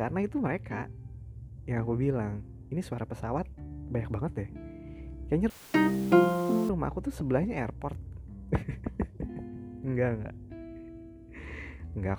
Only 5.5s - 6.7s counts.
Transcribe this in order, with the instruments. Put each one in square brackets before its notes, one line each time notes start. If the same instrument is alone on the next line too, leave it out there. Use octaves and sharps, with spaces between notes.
[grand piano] C2 [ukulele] D#4
[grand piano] F3 [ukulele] F4
[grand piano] A3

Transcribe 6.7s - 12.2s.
rumah aku tuh sebelahnya airport. Enggak enggak. Enggak